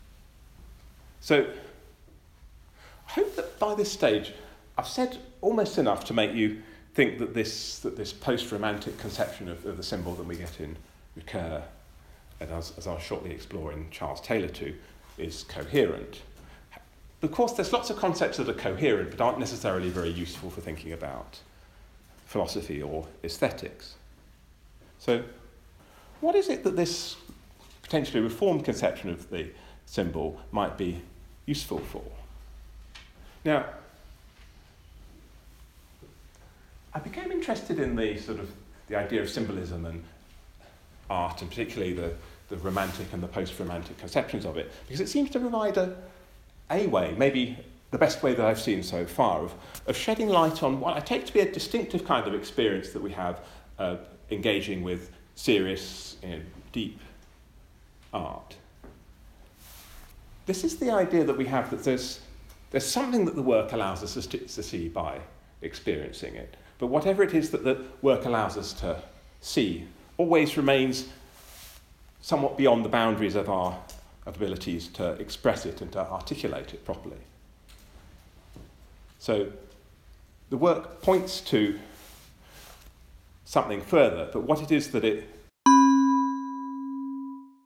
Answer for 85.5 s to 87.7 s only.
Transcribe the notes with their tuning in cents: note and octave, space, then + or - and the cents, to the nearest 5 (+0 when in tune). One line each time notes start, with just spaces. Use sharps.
C#4 -40 B5 +0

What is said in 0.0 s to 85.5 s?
So, I hope that by this stage, I've said almost enough to make you think that this, that this post-romantic conception of, of the symbol that we get in Ricoeur, and as, as I'll shortly explore in Charles Taylor too, is coherent. Of course, there's lots of concepts that are coherent but aren't necessarily very useful for thinking about philosophy or aesthetics. So, what is it that this potentially reformed conception of the symbol might be useful for? Now, I became interested in the sort of the idea of symbolism and art, and particularly the, the romantic and the post-romantic conceptions of it, because it seems to provide a, a way, maybe the best way that I've seen so far, of, of shedding light on what I take to be a distinctive kind of experience that we have uh, engaging with serious, you know, deep art. This is the idea that we have that there's, there's something that the work allows us to, to see by experiencing it. But whatever it is that the work allows us to see always remains somewhat beyond the boundaries of our abilities to express it and to articulate it properly. So the work points to something further, but what it is that it